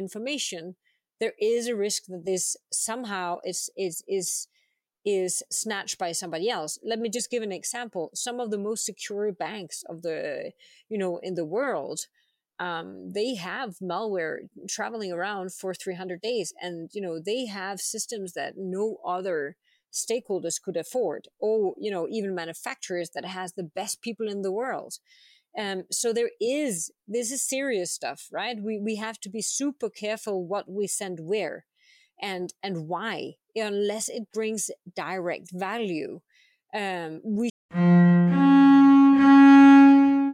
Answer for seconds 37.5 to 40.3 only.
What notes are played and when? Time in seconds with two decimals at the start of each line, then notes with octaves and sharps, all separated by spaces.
37.73 F3
38.28 C#4
39.16 C#4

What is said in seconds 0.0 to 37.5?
information, there is a risk that this somehow is is is is snatched by somebody else. Let me just give an example. Some of the most secure banks of the you know in the world um, they have malware traveling around for 300 days and you know they have systems that no other stakeholders could afford or you know even manufacturers that has the best people in the world. Um, so there is this is serious stuff right? We we have to be super careful what we send where and and why. Unless it brings direct value um, we